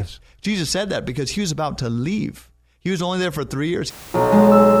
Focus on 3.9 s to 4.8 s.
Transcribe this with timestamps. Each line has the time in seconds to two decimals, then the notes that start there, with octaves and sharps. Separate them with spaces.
4.14 B1
4.32 G#3
4.52 E6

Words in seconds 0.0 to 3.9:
Yes. Jesus said that because he was about to leave. He was only there for three years.